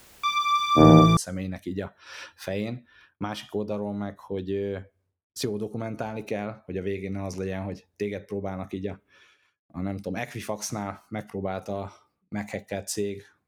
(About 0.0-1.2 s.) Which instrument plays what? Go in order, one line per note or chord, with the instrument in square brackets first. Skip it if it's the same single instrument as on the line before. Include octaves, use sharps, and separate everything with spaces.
[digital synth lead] D6
[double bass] A1 E3 [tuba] D#2